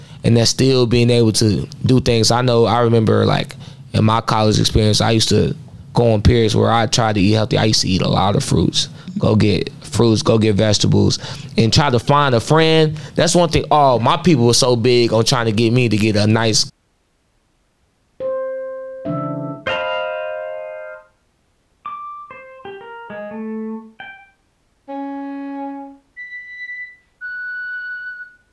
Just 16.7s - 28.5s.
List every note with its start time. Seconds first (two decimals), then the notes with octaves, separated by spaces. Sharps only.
18.20 C5
19.05 C#3 E3 G#3 D4 E5
19.67 C5 D#5 F5 A5 B5
21.86 D6
22.31 C5
22.65 G4
22.81 A#4
23.10 G#3
23.31 A3
24.00 G5
24.89 C#4
26.17 B6
27.21 F#6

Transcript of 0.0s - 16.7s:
And that's still being able to do things. I know i remember like in my college experience i used to go on periods where i tried to eat healthy. I used to eat a lot of fruits. Go get fruits, go get vegetables, and try to find a friend. That's one thing. Oh, my people were so big on trying to get me to get a nice